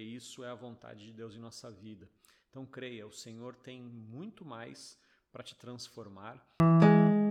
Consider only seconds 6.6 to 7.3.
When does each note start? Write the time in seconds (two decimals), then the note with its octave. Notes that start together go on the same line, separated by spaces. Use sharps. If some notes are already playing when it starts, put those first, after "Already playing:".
Already playing: E3
6.82 G#3